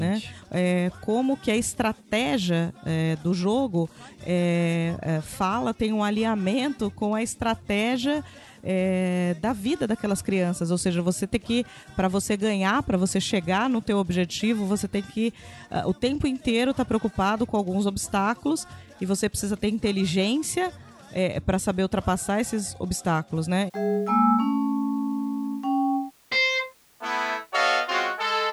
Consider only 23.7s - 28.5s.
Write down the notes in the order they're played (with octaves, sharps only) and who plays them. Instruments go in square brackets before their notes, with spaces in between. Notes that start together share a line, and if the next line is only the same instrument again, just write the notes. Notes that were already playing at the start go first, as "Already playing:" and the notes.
[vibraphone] G3 G#4 E5
G#3 A#3 G#5 E6
A3 C#4
C#4 G5
[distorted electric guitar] C5
[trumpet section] A3 B3 E4
B3 F#4 A4 C#5 D#5 F5
G#3 C4 C#4 F4 F#4
G#3 A4